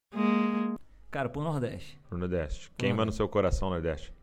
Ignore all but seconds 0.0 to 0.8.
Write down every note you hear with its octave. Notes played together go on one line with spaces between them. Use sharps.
G#3 A#3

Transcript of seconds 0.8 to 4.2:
Cara, pro Nordeste. Pro Nordeste. Queima no seu coração, Nordeste.